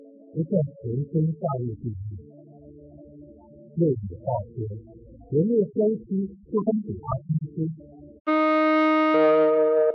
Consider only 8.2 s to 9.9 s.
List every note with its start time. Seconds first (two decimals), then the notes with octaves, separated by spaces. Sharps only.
8.28 D#4
9.14 A#4 D#5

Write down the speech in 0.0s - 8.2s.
不将全身下入地狱。又有话说：人若消失，就当给他听书。